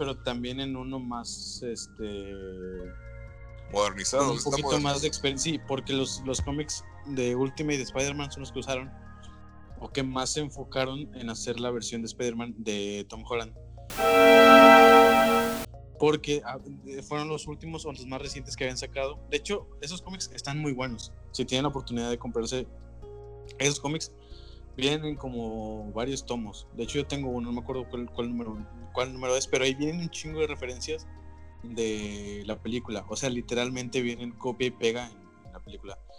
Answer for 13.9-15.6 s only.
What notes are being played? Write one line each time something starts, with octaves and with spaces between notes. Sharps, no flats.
A#3 C#4 A#4 E5 G5